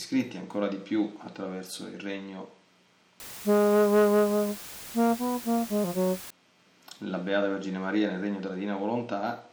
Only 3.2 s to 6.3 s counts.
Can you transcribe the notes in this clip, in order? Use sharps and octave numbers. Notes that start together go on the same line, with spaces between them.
G#3
A#3
B3
A#3
G#3
F3
F#3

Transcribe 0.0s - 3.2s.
scritti, ancora di più attraverso il regno,